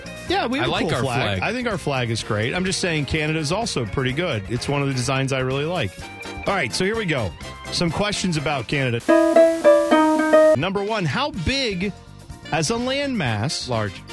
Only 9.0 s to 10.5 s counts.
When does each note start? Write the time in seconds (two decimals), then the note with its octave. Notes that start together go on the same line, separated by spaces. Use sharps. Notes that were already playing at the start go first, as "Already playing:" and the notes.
9.08 E4 D#5
9.36 E4 E5
9.64 E4 D5
9.91 D#4 D#5
10.19 D#4
10.33 D#5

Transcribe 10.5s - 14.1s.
Number one, how big as a landmass large